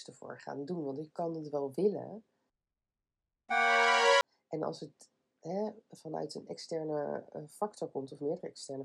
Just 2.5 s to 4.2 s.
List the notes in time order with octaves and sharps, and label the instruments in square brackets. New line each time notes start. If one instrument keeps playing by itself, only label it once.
[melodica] A#3 F#5 G5 [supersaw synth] A#4 C#5 B5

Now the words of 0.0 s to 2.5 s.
te voor gaan doen. Want ik kan het wel willen.